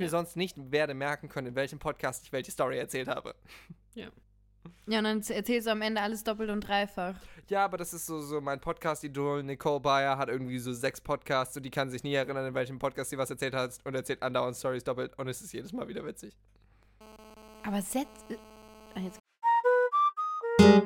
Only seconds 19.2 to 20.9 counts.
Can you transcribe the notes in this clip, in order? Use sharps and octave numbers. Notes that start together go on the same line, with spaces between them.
A#5
B4
D6
D#6
A#4
G3 G#3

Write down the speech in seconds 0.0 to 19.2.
Ja. sonst nicht werde merken können, in welchem Podcast ich welche Story erzählt habe. Ja, und dann erzählst du am Ende alles doppelt und dreifach. Ja, aber das ist so, so mein Podcast-Idol, Nicole Bayer hat irgendwie so sechs Podcasts und die kann sich nie erinnern, in welchem Podcast sie was erzählt hat und erzählt andauernd Stories doppelt und es ist jedes Mal wieder witzig. Aber Setz. Ah, jetzt